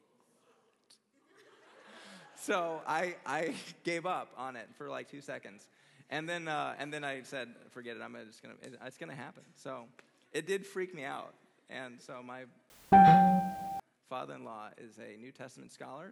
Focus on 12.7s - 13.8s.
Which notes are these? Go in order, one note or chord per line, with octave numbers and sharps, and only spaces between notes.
G3 G5
F#3
E3
F#3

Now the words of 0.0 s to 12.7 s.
So I, I gave up on it for like two seconds. And then, uh, and then I said, Forget it, I'm just gonna, it's gonna happen. So it did freak me out. And so my